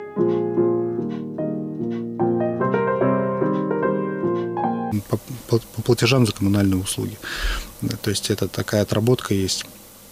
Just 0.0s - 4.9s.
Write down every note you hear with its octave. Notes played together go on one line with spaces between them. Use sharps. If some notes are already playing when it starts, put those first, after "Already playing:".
Already playing: G#4
A#2 F3 G#3
A#2 F3 G#3
D#3 G3 A#3
D#3 G3 A#3 D#5
A#2 F3 A#3
A#2 F3 A#3 G5
D#5
C3 G3 C4 C5
A#4
C5
C3 G3 C4 C#5
D#3 G3 C4
A#4
D#3 G3 C4 C5
A#2 F3 A#3
G#5
A#2 F3 A#3 G5